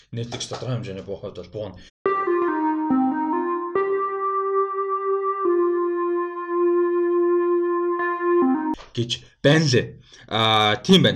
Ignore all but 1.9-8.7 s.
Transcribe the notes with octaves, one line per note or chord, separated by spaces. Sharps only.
G4
F4
F4
D#4
C4
D#4
F4
G4
F4
F4
C4
D#4